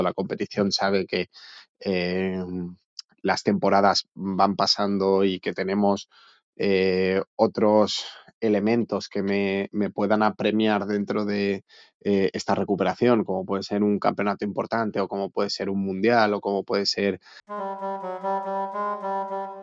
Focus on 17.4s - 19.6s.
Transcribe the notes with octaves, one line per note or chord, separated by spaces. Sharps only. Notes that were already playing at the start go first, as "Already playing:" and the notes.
G#3
G3
G3
F#3
G3
G3
G#3
G3
G3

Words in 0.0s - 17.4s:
la competición sabe que eh, las temporadas van pasando y que tenemos eh, otros elementos que me, me, puedan apremiar dentro de eh, esta recuperación, como puede ser un campeonato importante o como puede ser un mundial o como puede ser